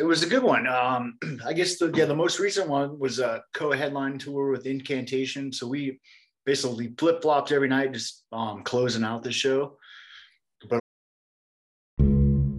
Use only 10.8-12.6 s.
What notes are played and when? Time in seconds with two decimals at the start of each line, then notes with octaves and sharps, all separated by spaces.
11.99 C#2